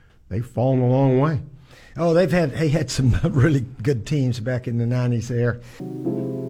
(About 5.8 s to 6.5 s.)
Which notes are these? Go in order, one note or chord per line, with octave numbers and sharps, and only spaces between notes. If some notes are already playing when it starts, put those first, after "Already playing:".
Already playing: C3 D#3 F#3
C3 F3 G#3 E4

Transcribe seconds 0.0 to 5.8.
they've fallen a long way. Oh, they've had they had some really good teams back in the '90s there,